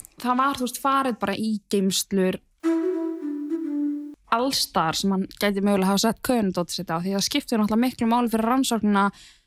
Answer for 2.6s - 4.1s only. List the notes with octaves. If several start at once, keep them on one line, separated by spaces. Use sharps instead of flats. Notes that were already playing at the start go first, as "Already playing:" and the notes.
E4
F#4
E4
D4
E4
D4